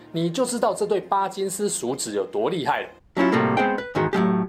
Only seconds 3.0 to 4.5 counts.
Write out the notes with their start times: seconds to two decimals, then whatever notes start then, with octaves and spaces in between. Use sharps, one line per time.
3.17 F#3 C#4 E4 F4
3.32 A2 C3 G3 A3 A#3 F#4
3.57 G#3 B3 C4 G#4 C5 G5
3.78 B4
3.95 E2 G#2 D#3 G#3 F#4
4.13 A2 F#3 G#3 G4